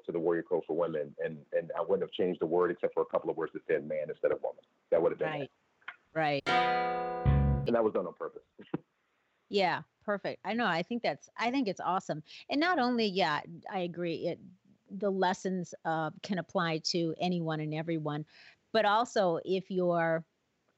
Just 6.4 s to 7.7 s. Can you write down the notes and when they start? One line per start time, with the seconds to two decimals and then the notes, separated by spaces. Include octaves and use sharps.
6.46 F3 G#3 B3
7.25 C#2 A#2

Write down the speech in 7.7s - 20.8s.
and that was done on purpose. yeah, perfect. I know. I think that's. I think it's awesome, and not only, yeah, I agree. It the lessons uh, can apply to anyone and everyone, but also if you're